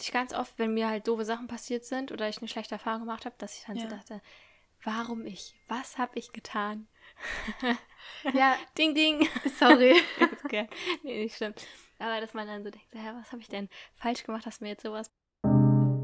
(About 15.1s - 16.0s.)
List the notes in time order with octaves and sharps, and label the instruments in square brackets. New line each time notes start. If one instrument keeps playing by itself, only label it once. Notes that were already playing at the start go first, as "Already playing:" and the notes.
[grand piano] C3 G#3 D4